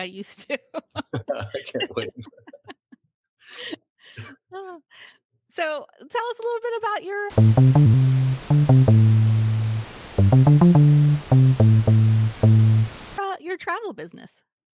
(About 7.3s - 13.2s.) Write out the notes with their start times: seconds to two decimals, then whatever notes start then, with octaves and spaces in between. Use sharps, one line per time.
7.38 A2
7.57 C3
7.75 D3
7.86 A2
7.94 C3
8.50 D3
8.69 C3
8.88 A2
10.18 G2
10.32 C3
10.47 D3
10.61 F3
10.75 D3
11.32 C3
11.60 A2
11.87 A2
12.43 A2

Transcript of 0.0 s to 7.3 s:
used to. I can't wait. so tell us a little bit about your